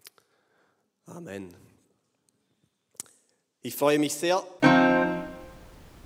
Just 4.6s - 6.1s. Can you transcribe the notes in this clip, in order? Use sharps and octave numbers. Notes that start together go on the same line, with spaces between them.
F3 C4 D#4